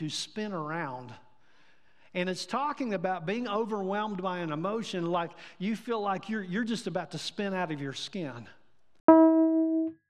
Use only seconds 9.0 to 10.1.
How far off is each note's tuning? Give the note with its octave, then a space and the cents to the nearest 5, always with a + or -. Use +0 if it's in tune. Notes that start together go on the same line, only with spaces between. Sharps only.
E4 -40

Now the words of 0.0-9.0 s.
to spin around. And it's talking about being overwhelmed by an emotion like you feel like you're, you're just about to spin out of your skin.